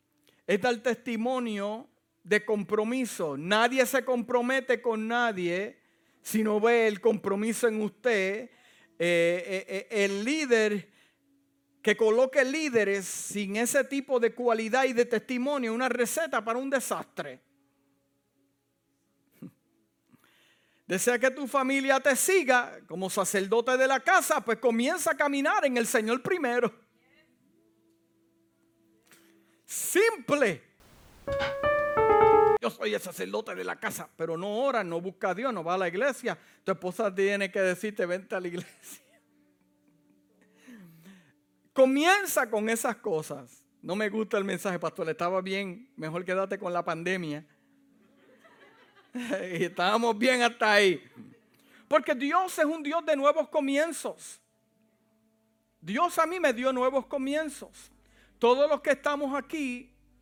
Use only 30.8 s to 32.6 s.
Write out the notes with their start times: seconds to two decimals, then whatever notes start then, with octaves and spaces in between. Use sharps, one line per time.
31.28 C#5
31.63 D5
31.97 A4
32.09 G#4
32.21 A4
32.33 G#4